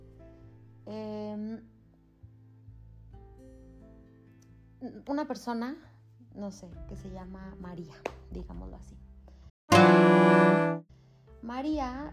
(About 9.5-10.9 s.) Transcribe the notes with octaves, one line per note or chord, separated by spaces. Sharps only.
E3 F#3 D4 F4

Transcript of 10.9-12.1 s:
María